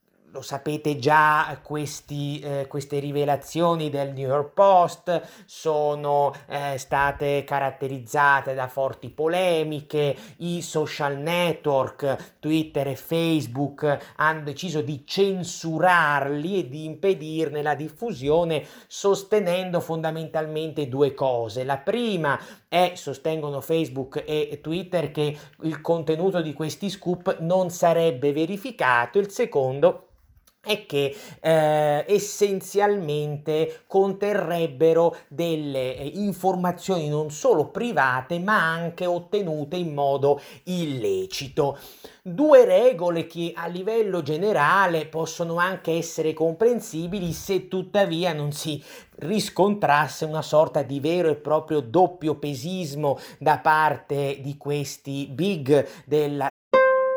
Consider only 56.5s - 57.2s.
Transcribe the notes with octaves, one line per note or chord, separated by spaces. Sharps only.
C5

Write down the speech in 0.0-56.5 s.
lo sapete già, questi, eh, queste rivelazioni del New York Post sono eh, state caratterizzate da forti polemiche, i social network, Twitter e Facebook hanno deciso di censurarli e di impedirne la diffusione sostenendo fondamentalmente due cose. La prima è, sostengono Facebook e Twitter, che il contenuto di questi scoop non sarebbe verificato, il secondo è che eh, essenzialmente conterrebbero delle eh, informazioni non solo private ma anche ottenute in modo illecito. Due regole che a livello generale possono anche essere comprensibili se tuttavia non si riscontrasse una sorta di vero e proprio doppio pesismo da parte di questi big della